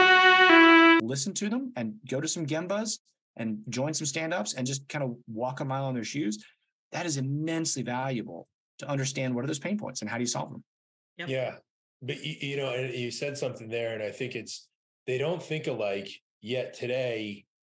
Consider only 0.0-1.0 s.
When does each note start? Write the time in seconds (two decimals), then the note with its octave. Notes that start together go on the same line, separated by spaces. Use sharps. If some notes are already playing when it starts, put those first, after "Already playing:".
Already playing: F#4
0.50 E4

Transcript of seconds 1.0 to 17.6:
listen to them and go to some Gembas and join some stand ups and just kind of walk a mile in their shoes, that is immensely valuable to understand what are those pain points and how do you solve them. Yep. Yeah. But you, you know, you said something there, and I think it's they don't think alike yet today.